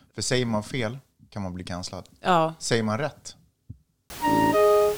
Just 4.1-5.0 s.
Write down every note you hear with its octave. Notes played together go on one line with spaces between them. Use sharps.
A1 D4 A#5
G#4 D#5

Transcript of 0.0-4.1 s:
För säger man fel kan man bli kanslad. Ja, Säger man rätt,